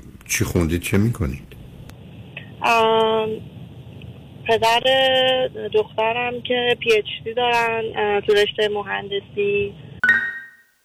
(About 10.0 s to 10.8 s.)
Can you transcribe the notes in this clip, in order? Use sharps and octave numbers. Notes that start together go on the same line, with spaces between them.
F#6
A#6
G6